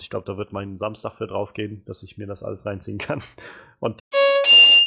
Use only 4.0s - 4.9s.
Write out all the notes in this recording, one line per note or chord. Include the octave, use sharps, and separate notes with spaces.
C#5
F7